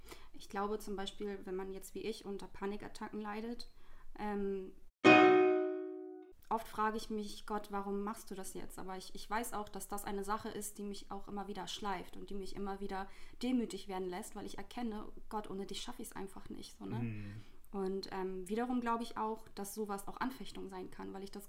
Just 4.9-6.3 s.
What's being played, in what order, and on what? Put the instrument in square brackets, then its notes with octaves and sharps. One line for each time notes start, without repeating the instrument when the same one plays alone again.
[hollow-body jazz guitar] D#4 F#4 D#5